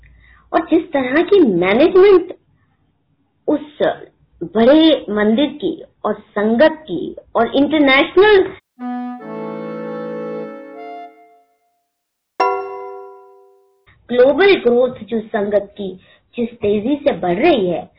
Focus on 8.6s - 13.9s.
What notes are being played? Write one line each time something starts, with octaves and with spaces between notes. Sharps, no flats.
B3
E3 A3 C#4 D#4 A4
F5
G4 B4 F#5 B5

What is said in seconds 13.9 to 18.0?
ग्लोबल ग्रोथ जो संगत की, जिस तेज़ी से बढ़ रही है,